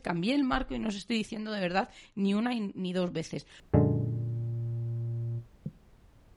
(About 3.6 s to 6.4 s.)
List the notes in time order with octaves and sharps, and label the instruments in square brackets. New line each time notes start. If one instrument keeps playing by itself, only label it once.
[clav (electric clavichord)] F#2 D3 G#3 [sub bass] A#2